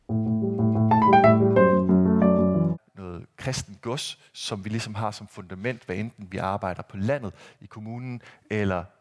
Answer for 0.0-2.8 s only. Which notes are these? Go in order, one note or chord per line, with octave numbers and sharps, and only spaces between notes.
A2
A2
G3
A2
A2
A2 A5
B5
G3
G5
A2 E5
G3
F#2 C5
F#2
F#2
A3
F#2 D5
F#2
E3